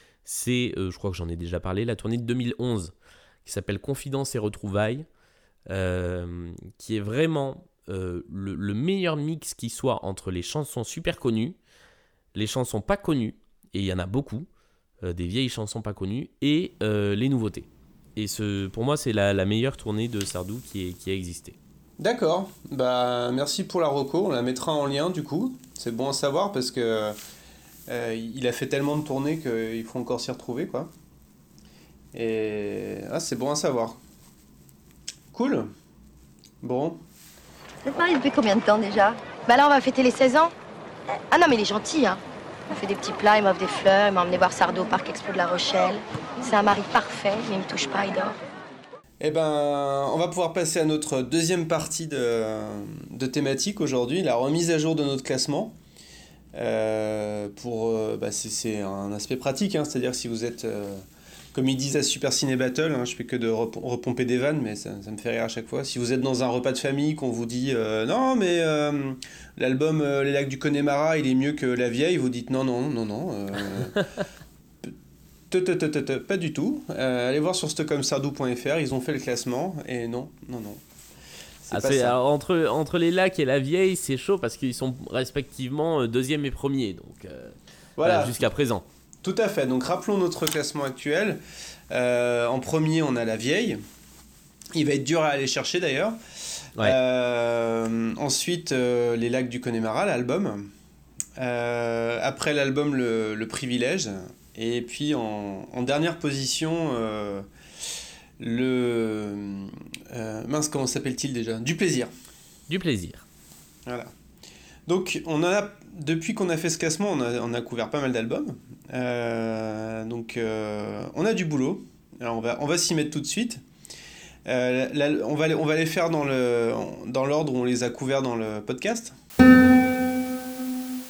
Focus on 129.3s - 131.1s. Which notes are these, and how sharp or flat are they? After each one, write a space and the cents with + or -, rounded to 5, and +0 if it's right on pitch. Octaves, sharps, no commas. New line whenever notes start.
C4 -45